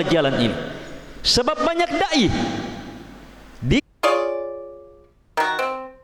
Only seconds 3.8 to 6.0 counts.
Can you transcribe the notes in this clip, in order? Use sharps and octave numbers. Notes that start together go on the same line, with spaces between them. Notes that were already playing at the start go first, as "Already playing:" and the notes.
F4 G#4 C#5 D5
D#3 F#4
C4